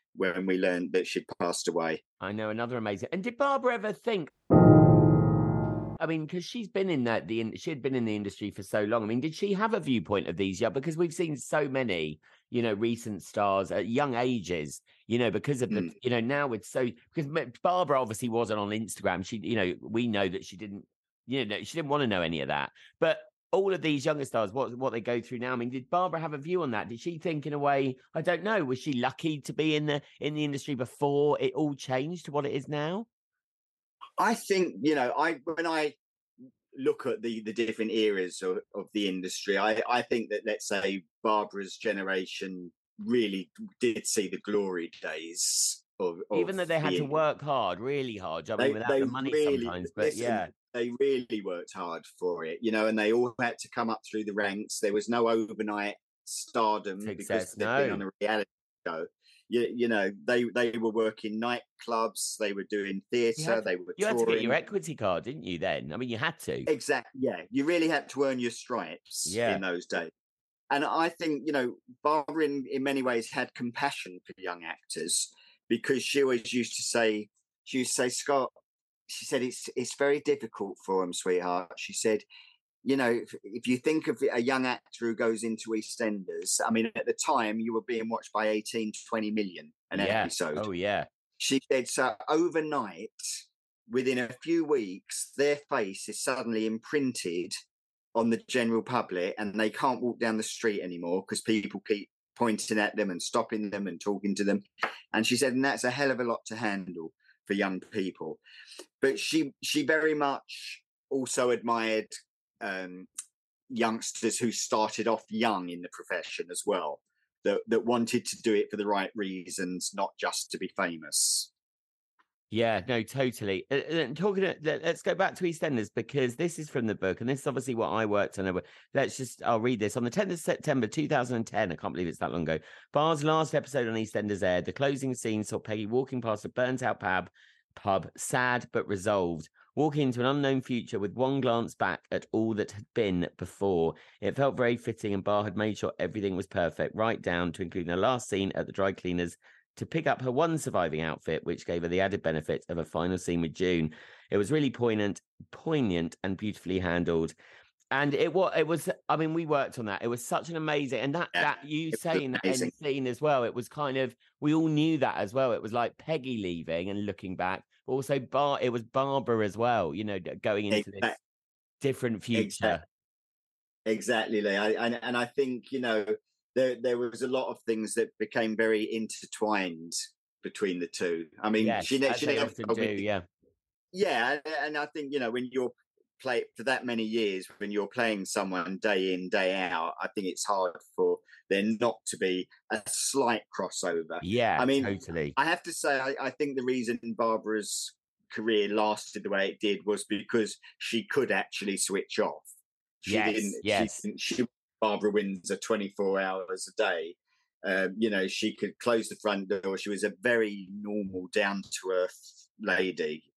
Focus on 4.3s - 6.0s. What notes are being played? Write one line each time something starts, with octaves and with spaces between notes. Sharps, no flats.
B1 A2 D#3 F3 G#3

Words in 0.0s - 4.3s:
when we learned that she'd passed away I know another amazing. And did Barbara ever think?